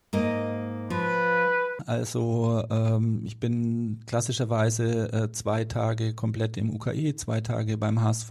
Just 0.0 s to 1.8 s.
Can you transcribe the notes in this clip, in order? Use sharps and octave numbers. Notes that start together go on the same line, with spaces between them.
G#2 A#3 D#5
F3 B4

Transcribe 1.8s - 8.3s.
Also ähm, ich bin klassischerweise äh, zwei Tage komplett im UKE, zwei Tage beim HSV